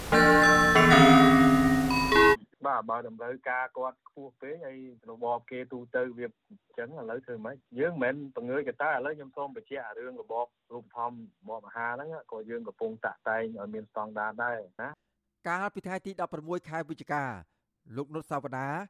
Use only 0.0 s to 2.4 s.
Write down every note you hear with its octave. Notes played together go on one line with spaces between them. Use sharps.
F3 A#3 D4 G6 A6
E6 A6
E3 B3 C7 C#7 F7
D#3 C4 C#4 F#5 F#6 A#6
B5
E4 G#4